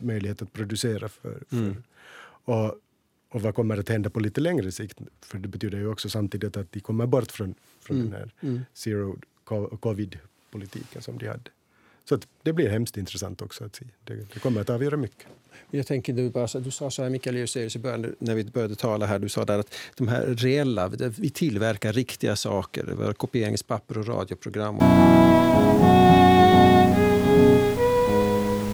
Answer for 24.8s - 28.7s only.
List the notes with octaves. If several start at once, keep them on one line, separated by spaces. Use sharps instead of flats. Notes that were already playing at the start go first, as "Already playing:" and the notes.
Already playing: F#2 B2 E4
B2 E3
G#2 C#3
F#2 B2 F#4
F#2
G#2
F#2 B2
G#4
C#3 G#4
F#2 B2
B4
G#2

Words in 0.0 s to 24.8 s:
möjlighet att producera. För, för mm. och, och vad kommer att hända på lite längre sikt? För det betyder ju också samtidigt att de kommer bort från, från mm. den här mm. zero covid-politiken som de hade. Så det blir hemskt intressant också att se. Det, det kommer att avgöra mycket. Jag tänker, du, bara, du sa så här, Mikael Juselius, när vi började tala här, du sa där att de här reella, vi tillverkar riktiga saker, kopieringspapper och radioprogram